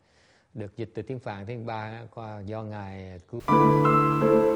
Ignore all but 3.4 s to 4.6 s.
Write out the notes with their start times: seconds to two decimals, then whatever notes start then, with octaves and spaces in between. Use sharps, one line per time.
3.48 D3 A3 E4 B4 B5 D6
3.84 C6 E6
4.21 A3 E4 A4 C5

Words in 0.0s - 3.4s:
được dịch từ tiếng Phạn tiếng Ba qua do ngài